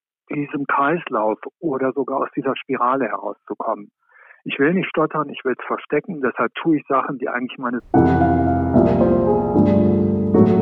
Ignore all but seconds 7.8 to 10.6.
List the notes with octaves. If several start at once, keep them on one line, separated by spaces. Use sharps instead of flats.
F2 C3 E3 F#5
F5
F5
C2 A#2 F3 E5
C5
G#4
G2 D3 F3 A3
A2 F#3 A3 F#4